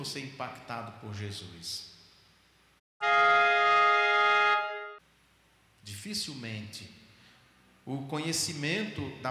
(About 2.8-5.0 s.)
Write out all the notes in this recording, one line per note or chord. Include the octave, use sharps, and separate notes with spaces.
G#4 D#5 F5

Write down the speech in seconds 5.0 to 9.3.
Dificilmente. O conhecimento da